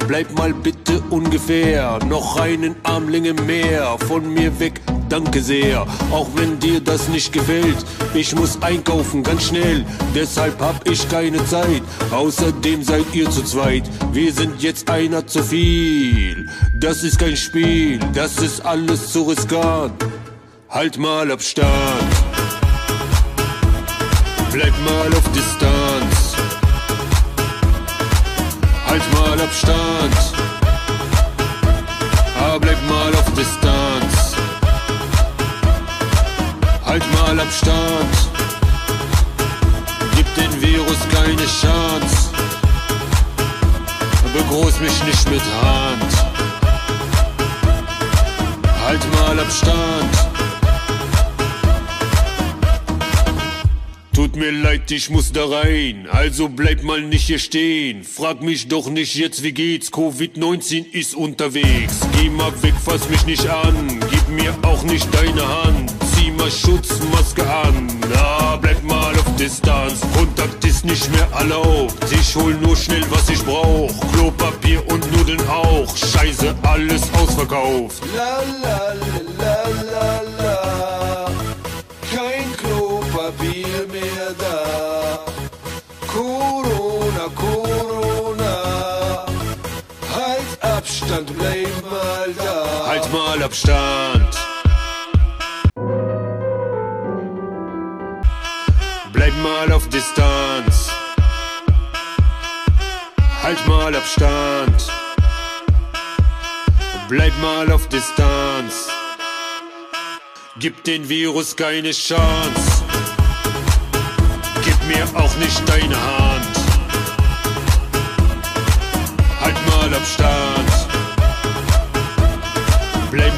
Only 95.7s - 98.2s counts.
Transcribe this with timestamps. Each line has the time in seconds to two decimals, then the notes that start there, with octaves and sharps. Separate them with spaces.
95.76 A1 G2 F#3 B3 B4
95.87 C5
95.98 D#5
96.09 D#5
96.24 D#5
96.41 C5
96.51 B4
96.61 B4
96.72 A4
97.04 G2 F#3 A3 G4
97.36 G4
97.52 E4
97.68 E4
98.00 G4